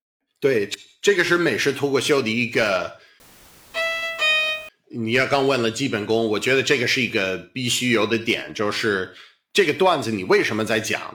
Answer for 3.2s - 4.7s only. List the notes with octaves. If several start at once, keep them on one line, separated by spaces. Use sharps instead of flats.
E5
D#5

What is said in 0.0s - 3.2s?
对，这个是美式脱口秀的一个，